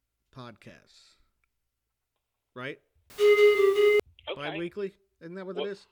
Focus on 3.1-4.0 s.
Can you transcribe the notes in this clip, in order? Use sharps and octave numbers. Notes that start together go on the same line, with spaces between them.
G#4
G#4
G4
G#4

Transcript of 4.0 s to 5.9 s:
Okay. Bi-weekly, isn't that what, What, it is?